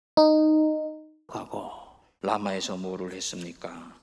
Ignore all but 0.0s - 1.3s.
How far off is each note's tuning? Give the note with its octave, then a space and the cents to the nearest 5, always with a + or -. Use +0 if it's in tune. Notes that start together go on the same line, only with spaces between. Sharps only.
D#4 -10